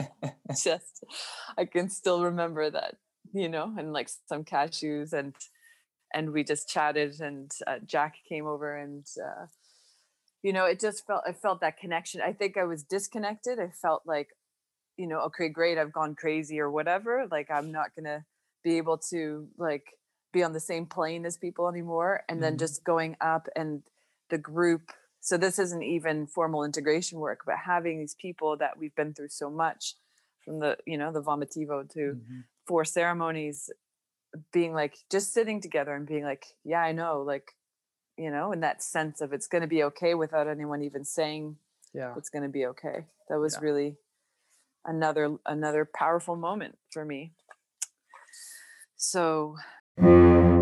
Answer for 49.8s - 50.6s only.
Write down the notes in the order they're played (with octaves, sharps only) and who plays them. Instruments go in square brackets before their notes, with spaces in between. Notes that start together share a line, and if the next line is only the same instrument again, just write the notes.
[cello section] F2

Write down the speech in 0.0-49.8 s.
just i can still remember that you know and like some cashews and and we just chatted and uh, jack came over and uh, you know it just felt i felt that connection i think i was disconnected i felt like you know okay great i've gone crazy or whatever like i'm not gonna be able to like be on the same plane as people anymore and then Mhm. just going up and the group so this isn't even formal integration work but having these people that we've been through so much from the you know the vomitivo to Mhm. four ceremonies being like just sitting together and being like yeah i know like you know in that sense of it's going to be okay without anyone even saying Yeah. it's going to be okay that was Yeah. really another another powerful moment for me so